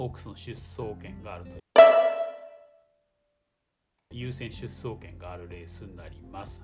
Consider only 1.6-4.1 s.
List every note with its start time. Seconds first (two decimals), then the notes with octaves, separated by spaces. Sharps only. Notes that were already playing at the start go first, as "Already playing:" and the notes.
1.76 D5 E5